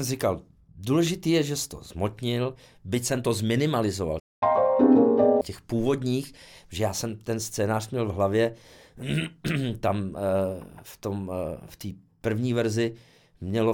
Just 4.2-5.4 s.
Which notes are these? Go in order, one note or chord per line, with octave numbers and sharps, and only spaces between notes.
D#5 F5 G5 A#5 C6
C5 D5 F5 C#6
B3 C4 D4 E4 G4 G#4
A#3 C#4 G#4 A#4
B3 G#4 D5 D#5 G5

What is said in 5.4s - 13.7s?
těch původních, že já jsem ten scénář měl v hlavě, tam eh, v eh, v té první verzi mělo